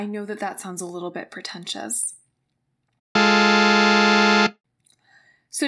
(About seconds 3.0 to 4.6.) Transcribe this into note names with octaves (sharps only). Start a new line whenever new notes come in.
G#3 F4 A4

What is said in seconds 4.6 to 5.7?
So